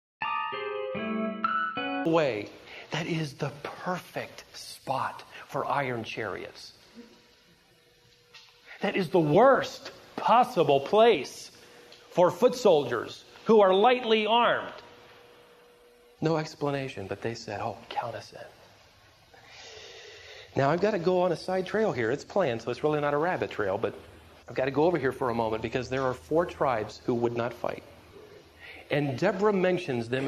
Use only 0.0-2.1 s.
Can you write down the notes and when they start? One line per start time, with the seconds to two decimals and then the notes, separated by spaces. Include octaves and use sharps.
0.22 A5 A#5 D6 D#6
0.52 G4 G#4 C5
0.95 G3 A3 E4
1.44 E6 F#6
1.77 C#4 B4 F#5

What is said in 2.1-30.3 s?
way, that is the perfect spot for iron chariots. That is the worst possible place for foot soldiers who are lightly armed. No explanation, but they said, oh, count us in. Now, I've got to go on a side trail here. It's planned, so it's really not a rabbit trail, but I've got to go over here for a moment because there are four tribes who would not fight. And Deborah mentions them